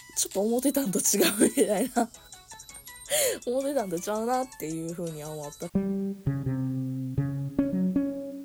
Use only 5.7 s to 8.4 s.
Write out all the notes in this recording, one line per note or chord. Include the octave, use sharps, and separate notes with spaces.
G3
C#3
C3
C#3
C#4
F#3
C#4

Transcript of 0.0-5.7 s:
ちょっと思ってたんと違うみたいな思ってたんと違うなっていう風には思った。